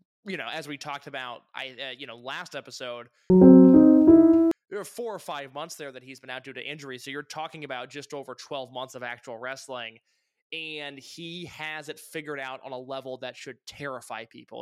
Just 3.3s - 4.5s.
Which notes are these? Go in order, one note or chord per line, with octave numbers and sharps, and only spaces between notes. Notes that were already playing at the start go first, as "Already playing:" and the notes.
Already playing: F#3
C4
D#4
E4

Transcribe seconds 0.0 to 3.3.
you know as we talked about i uh, you know last episode